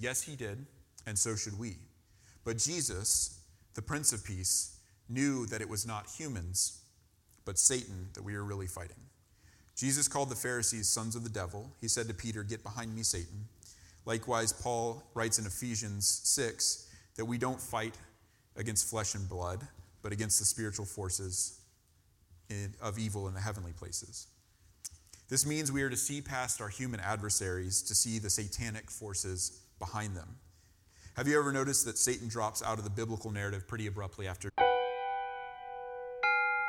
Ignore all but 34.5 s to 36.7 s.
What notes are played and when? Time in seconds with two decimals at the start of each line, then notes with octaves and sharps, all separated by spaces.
34.58 B4 F#5 G5
36.23 G#5 F6 C7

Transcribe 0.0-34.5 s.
Yes, he did, and so should we. But Jesus, the Prince of Peace, knew that it was not humans, but Satan that we are really fighting. Jesus called the Pharisees sons of the devil. He said to Peter, Get behind me, Satan. Likewise, Paul writes in Ephesians 6 that we don't fight against flesh and blood, but against the spiritual forces of evil in the heavenly places. This means we are to see past our human adversaries to see the satanic forces behind them. Have you ever noticed that Satan drops out of the biblical narrative pretty abruptly after